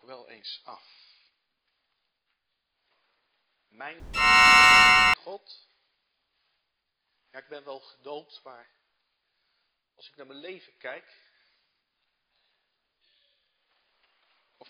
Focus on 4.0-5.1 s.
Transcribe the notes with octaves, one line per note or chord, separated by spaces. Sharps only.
F#5 A#5 C6 D6 E6 F6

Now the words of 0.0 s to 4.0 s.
wel eens af. Mijn